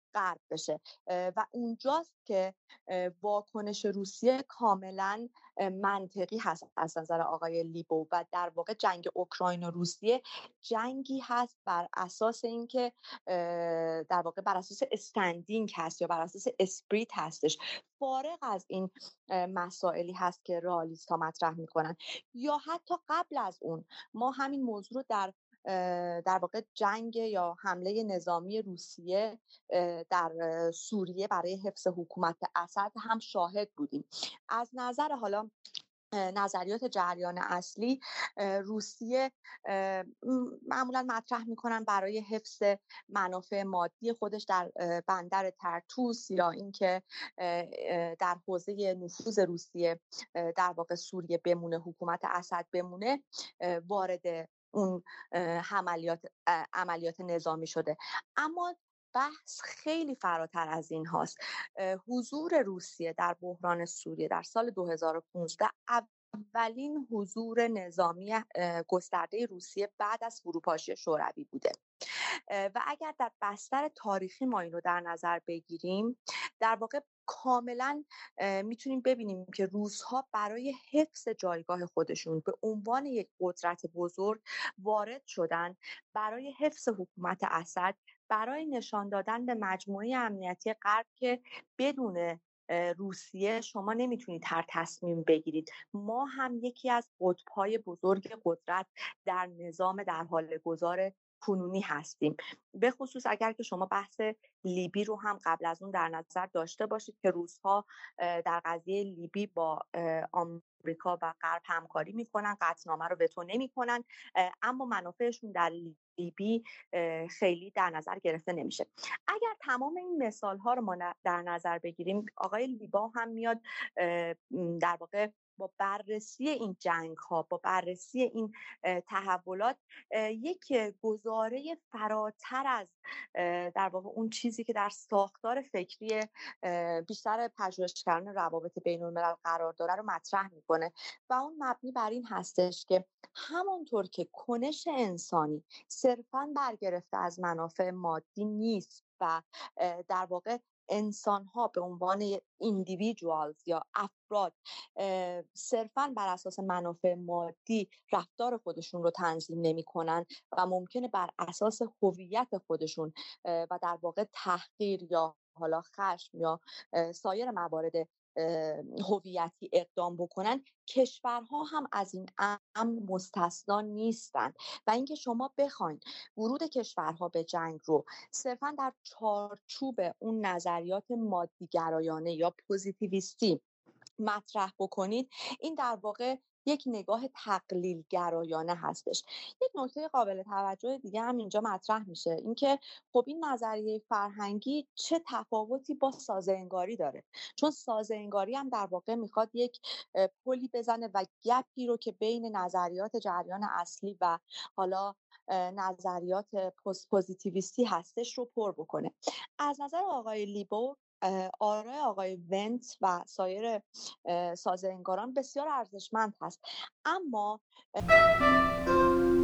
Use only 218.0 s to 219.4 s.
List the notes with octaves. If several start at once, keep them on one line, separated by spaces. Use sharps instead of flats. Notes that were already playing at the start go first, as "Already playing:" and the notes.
Already playing: A2 F3
E5
C4 D5
F4 C5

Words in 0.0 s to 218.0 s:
غرب بشه. و اونجاست که واکنش روسیه کاملا منطقی هست از نظر آقای لیبو و در واقع جنگ اوکراین و روسیه جنگی هست بر اساس اینکه در واقع بر اساس استندینگ هست یا بر اساس اسپریت هستش. فارغ از این مسائلی هست که رئالیست ها مطرح می‌کنن. یا حتی قبل از اون ما همین موضوع رو در در واقع جنگ یا حمله نظامی روسیه در سوریه برای حفظ حکومت اسد هم شاهد بودیم. از نظر حالا نظریات جریان اصلی روسیه معمولا مطرح می‌کنن برای حفظ منافع مادی خودش در بندر ترتوس یا اینکه در حوزه نفوذ روسیه در واقع سوریه بمونه حکومت اسد بمونه وارد اون عملیات عملیات نظامی شده. اما بحث خیلی فراتر از این هاست. حضور روسیه در بحران سوریه در سال 2015 اولین حضور نظامی گسترده روسیه بعد از فروپاشی شوروی بوده. و اگر در بستر تاریخی ما این رو در نظر بگیریم در واقع کاملا می‌تونیم ببینیم که روزها برای حفظ جایگاه خودشون به عنوان یک قدرت بزرگ وارد شدن برای حفظ حکومت اسد برای نشان دادن به مجموعه امنیتی غرب که بدون روسیه شما نمی‌تونید هر تصمیم بگیرید. ما هم یکی از قطبهای بزرگ قدرت در نظام در حال گذار کنونی هستیم. به خصوص اگر که شما بحث لیبی رو هم قبل از اون در نظر داشته باشید که روزها در قضیه لیبی با آمریکا و غرب همکاری می‌کنن قطعنامه رو وتو نمی‌کنن اما منافعشون در لیبی خیلی در نظر گرفته نمیشه. اگر تمام این مثال ها رو ما در نظر بگیریم آقای لیبا هم میاد در واقع با بررسی این جنگ ها با بررسی این تحولات یک گزاره فراتر از در واقع اون چیزی که در ساختار فکری بیشتر پژوهشگران روابط بین الملل قرار داره رو مطرح می‌کنه. و اون مبنی بر این هستش که همونطور که کنش انسانی صرفا برگرفته از منافع مادی نیست و در واقع انسان ها به عنوان ایندیویدوالز یا افراد صرفا بر اساس منافع مادی رفتار خودشون رو تنظیم نمی‌کنن و ممکنه بر اساس هویت خودشون و در واقع تحقیر یا حالا خشم یا سایر موارد هویتی اقدام بکنن کشورها هم از این امر مستثنا نیستند. و اینکه شما بخواین ورود کشورها به جنگ رو صرفا در چارچوب اون نظریات مادیگرایانه یا پوزیتیویستی مطرح بکنید این در واقع یک نگاه تقلیل گرایانه هستش. یک نکته قابل توجه دیگه هم اینجا مطرح میشه. اینکه خب این نظریه فرهنگی چه تفاوتی با سازه انگاری داره؟ چون سازه انگاری هم در واقع می‌خواد یک پلی بزنه و gap ی رو که بین نظریات جریان اصلی و حالا نظریات پوزیتیویستی هستش رو پر بکنه. از نظر آقای لیبو آرای آقای ونت و سایر سازه انگاران بسیار ارزشمند هست. اما